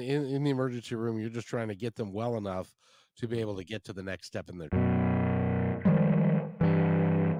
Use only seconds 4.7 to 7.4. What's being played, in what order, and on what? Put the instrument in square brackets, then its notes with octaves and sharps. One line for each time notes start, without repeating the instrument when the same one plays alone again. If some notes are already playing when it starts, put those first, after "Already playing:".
[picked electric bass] F#2 B2
D#3 F3 G3 G#3
G2 E3